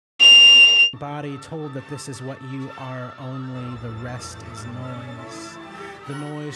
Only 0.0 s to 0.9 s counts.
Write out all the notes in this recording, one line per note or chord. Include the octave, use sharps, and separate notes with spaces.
F7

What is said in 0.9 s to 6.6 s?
body told that this is what you are, only the rest is noise. The noise